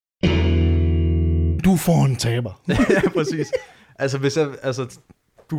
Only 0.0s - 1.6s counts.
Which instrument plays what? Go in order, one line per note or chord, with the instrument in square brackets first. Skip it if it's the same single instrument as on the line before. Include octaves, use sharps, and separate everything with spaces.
[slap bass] E2 D3 E3 F#3